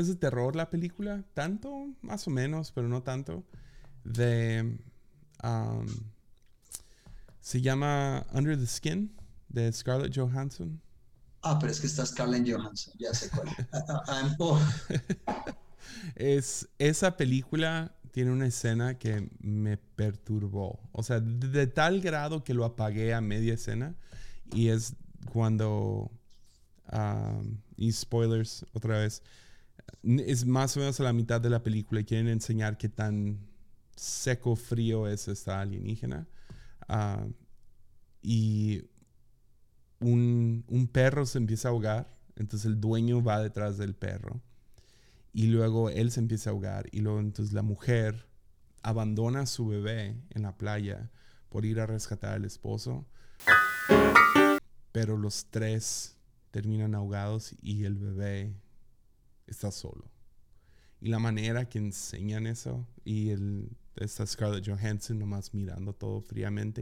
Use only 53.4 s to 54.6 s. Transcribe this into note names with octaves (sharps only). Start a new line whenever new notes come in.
D#6 F#6 G#6 A6 B6
D1 G#3 C#4
D6 D#6 F6 A#6 B6 C#7
D4 G4